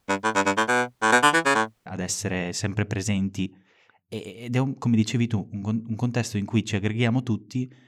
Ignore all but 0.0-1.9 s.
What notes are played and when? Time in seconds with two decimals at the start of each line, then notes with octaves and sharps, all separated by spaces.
0.09 G2
0.24 A2
0.35 G2
0.46 G2
0.57 A2
0.68 B2
1.02 A2
1.12 B2
1.23 D3
1.33 E3
1.45 C#3
1.55 A2